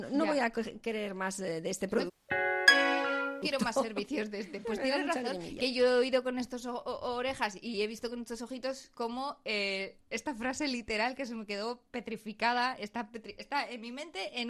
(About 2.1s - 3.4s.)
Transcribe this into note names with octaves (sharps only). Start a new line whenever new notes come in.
F#4 G#4 C#5
C#4 E4 B4 F#5 C#6 G#6
F6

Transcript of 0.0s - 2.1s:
No, no voy a querer más eh, de este No producto.